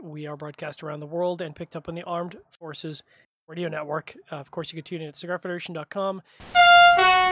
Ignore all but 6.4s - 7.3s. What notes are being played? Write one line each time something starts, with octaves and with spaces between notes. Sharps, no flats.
F5
F#4